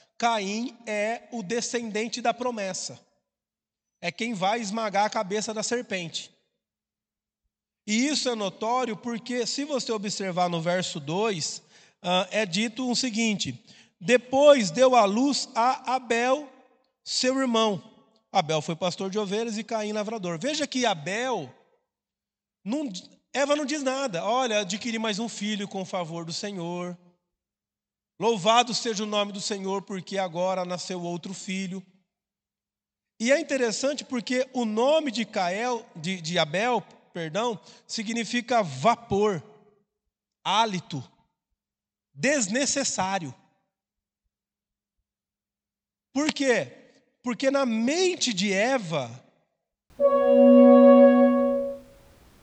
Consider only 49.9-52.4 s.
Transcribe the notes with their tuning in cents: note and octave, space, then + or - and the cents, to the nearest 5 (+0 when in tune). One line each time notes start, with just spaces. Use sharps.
B3 +0 C#5 +5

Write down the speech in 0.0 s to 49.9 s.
Caim é o descendente da promessa. É quem vai esmagar a cabeça da serpente. E isso é notório porque, se você observar no verso 2, ah, é dito o seguinte: Depois deu à luz a Abel, seu irmão. Abel foi pastor de ovelhas e Caim lavrador. Veja que Abel, não, Eva não diz nada. Olha, adquiri mais um filho com o favor do Senhor. Louvado seja o nome do Senhor, porque agora nasceu outro filho. E é interessante porque o nome de, Cael, de, de Abel perdão, significa vapor, hálito, desnecessário. Por quê? Porque na mente de Eva,